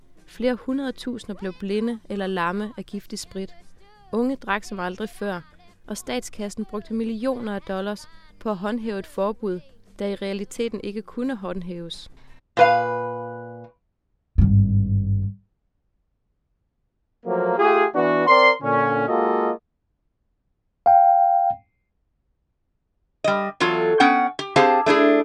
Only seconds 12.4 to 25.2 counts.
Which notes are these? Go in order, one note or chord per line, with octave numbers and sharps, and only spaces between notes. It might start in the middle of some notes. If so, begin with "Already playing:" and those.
A#2 B4 F5
G#1 G2
F3 F#3 A3 A#3
A3 F4 G4 G#4
E3 B3 D4 E4 F#4
C4 A#4 D5 C6
A#2 D3 C#4
G#3 A#3 F4 F#4 A4 D#5
F5 G5
G3 D#5
E2 F#3 F4 A4
B3 C#4 F#5 G5
G4
C4 G4 G#4 C5 F5 A5
A3 D4 E4 G#4